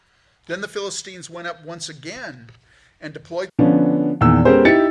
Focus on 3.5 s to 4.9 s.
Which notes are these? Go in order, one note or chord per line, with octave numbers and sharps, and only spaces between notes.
D3 F3 B3 C#4 D4
E2 A#2 D#3 E6
G#3 B3 C#4 G4 A#4 C5
D#4 E4 G4 A6 C#7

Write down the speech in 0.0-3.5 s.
Then the Philistines went up once again and deployed